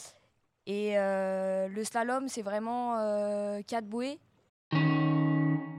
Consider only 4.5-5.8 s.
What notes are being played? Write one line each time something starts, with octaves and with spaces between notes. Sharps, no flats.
D#3 C#4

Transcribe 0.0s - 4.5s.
Et euh, le slalom, c'est vraiment 4 bouées.